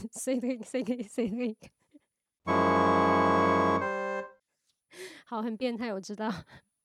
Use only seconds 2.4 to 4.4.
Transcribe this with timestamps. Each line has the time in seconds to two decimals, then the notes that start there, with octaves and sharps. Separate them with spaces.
2.47 F#2 F3 G#3 E4 C#6
3.81 G3 C5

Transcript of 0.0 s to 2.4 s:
Céline Céline Céline，